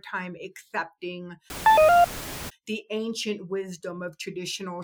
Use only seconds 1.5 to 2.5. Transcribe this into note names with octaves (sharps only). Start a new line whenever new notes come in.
A5
D#5
F5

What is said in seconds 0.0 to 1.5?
time accepting